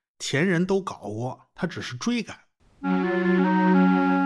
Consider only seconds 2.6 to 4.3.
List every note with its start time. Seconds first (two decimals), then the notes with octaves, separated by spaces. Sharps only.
2.83 F#3 C#4
3.03 F4
3.24 F4
3.38 C#4
3.44 D#4
3.74 C#4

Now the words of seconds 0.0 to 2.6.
前人都搞过，他只是追赶。